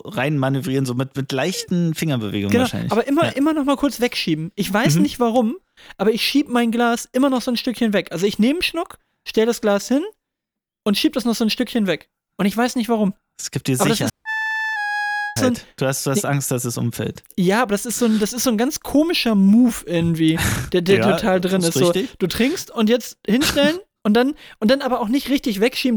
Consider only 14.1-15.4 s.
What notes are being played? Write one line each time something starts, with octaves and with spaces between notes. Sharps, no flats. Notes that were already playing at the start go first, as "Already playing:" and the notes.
A5
G#5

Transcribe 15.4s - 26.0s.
So ein, du hast, du hast Angst, dass es umfällt. Ja, aber das ist so ein, das ist so ein ganz komischer Move irgendwie, der, der ja, total drin ist. So, du trinkst und jetzt hinstellen und dann, und dann aber auch nicht richtig wegschieben.